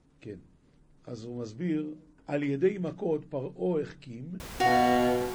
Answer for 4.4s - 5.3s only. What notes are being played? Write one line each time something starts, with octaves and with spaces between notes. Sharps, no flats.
B2 F#4 F5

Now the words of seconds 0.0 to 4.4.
כן. אז הוא מסביר, על ידי מכות פרעה החכים